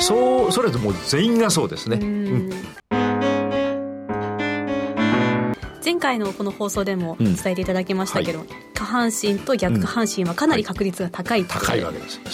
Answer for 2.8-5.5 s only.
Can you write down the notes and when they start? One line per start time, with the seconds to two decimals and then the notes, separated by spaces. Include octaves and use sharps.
2.91 G#2 B3
3.21 C#4
3.51 C#4
4.09 G#2
4.39 D4
4.67 C#4
4.97 A2 D4
5.12 B2